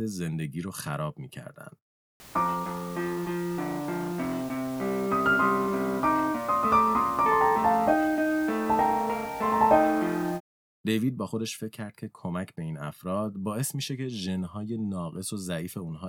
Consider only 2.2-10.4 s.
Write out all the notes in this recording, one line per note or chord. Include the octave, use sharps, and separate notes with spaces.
F2 A#5 D6
F2
F3
F3
D3
F3
C3
C3
G3
C3 D#6
F6
G3 C6 D#6
C3
D#4 A#5 D6
A#2
C6 D#6
A3 D#6
A#5 D6
A#2 C6 D#6
A#5 D6
A4
C6
G5 A#5
A3
F5 A5
D#4 D#5 G5
D#4
A3
A5
A#4 G5 A#5
A#4
A3 C6
A#5
A5
D#4 D#5 G5
F3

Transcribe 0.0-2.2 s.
زندگی رو خراب می‌کردند.